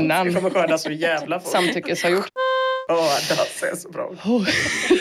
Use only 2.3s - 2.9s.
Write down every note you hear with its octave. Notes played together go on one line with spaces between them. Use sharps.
C5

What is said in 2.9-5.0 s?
Skördas är så bra.